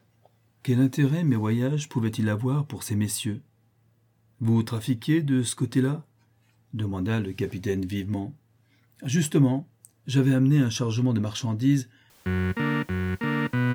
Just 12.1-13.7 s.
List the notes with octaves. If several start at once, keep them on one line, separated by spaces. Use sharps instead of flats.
F#2
D3 A#3
F#2
D3 A#3
B2